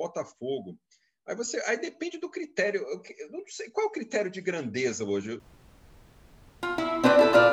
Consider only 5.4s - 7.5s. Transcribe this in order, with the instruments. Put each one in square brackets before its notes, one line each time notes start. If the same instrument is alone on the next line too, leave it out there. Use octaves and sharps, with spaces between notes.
[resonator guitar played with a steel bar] F4
E4
C4 D4 B4 C5 D5
E4 A4 B4
A#2 F4 B4 D5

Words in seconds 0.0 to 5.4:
Botafogo. Aí você, aí depende do critério. Eu não sei qual é o critério de grandeza hoje.